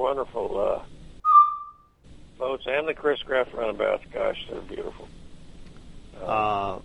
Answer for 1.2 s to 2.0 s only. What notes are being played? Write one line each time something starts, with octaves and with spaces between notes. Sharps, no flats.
D#6
D6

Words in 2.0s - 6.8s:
boats, and the Chris Craft runabouts. Gosh, they're beautiful. Uh,